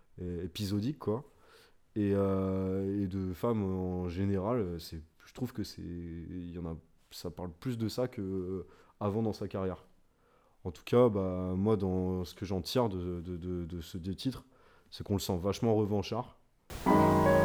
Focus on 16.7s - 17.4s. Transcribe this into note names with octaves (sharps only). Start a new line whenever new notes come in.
F#2 D#3 G#3 B5
C#5